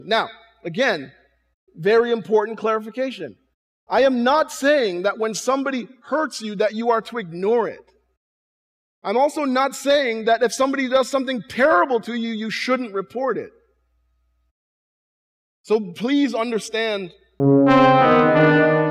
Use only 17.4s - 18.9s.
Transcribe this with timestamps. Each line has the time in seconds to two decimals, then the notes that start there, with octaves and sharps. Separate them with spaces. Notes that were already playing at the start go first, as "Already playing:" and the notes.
Already playing: C#3
17.67 C4
18.01 D#3 B3
18.35 D#3 D4